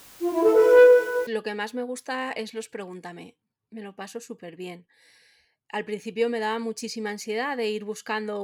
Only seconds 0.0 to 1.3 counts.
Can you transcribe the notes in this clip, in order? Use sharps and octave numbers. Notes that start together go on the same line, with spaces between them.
F4
E4
A4
B4